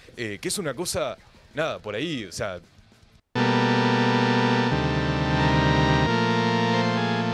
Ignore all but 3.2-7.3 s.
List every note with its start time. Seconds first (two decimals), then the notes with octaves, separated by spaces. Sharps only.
3.35 B2 G3 A#3 A4
4.71 D2 C3 D#3 G3
5.39 A#4
6.07 A#2 F3 A3
6.74 C5
6.97 G#4